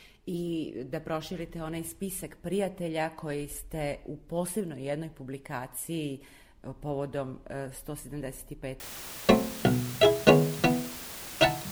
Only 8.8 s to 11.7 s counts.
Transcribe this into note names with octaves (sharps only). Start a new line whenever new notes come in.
F#3 A3 C4
B1
E4 G#4 E5
D#3 E3 G#3 B3 C#4
E3 B3
D#4 E4 E5 F#5 A5